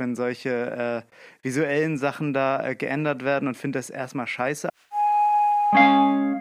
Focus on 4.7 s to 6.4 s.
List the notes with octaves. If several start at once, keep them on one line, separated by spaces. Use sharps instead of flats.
G#5
G#3 C#4 F5